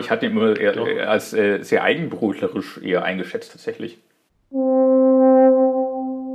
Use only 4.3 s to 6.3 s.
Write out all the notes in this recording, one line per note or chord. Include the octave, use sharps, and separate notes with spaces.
C4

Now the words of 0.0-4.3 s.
Ich hatte ihn immer eher, eher als äh, sehr eigenbrötlerisch eher eingeschätzt tatsächlich.